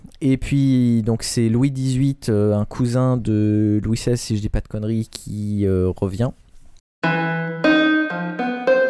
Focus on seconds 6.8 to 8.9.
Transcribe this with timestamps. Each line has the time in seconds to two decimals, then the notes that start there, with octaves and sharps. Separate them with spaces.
7.03 E3
7.64 D#4
8.10 F3
8.39 B3
8.67 C5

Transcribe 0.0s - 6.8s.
Et puis donc c'est Louis XVIII, euh, un cousin de Louis XVI si je dis pas de conneries, qui euh, revient.